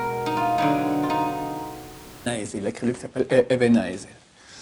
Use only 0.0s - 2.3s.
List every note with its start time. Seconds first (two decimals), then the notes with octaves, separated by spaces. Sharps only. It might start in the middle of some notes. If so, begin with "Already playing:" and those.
Already playing: B2 G#3 B3 A#4
0.26 D#4
0.37 F4
0.58 D3 F#3 B3 D#4
1.03 F4
1.10 D#4